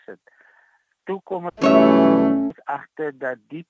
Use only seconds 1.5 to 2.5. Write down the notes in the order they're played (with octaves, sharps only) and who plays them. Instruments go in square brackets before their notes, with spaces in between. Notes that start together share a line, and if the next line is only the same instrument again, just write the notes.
[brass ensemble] B1 E3 G3 [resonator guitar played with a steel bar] F#2 C#5 E5 [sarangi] A3 [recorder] C#4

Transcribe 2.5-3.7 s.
ons agter dat die